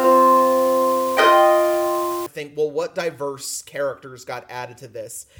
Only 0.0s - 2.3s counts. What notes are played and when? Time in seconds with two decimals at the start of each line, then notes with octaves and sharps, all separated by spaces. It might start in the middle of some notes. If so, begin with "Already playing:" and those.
Already playing: C4 F4 C5
1.17 F4 C5 D#5 G5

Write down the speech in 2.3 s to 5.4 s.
think well what diverse characters got added to this